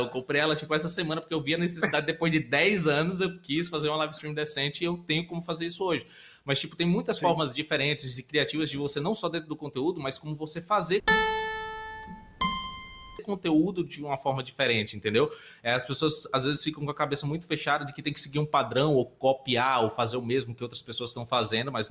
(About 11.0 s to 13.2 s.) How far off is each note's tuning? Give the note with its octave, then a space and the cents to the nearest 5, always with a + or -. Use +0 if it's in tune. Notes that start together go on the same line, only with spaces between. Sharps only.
A4 -5
C6 +0